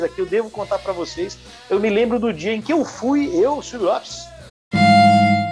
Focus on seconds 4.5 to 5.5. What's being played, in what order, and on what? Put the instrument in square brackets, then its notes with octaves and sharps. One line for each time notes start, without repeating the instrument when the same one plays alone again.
[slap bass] G#2 E3 G3 [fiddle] F5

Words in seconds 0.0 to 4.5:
aqui eu devo contar para vocês. Eu me lembro do dia em que eu fui, eu, Silvio Lopes,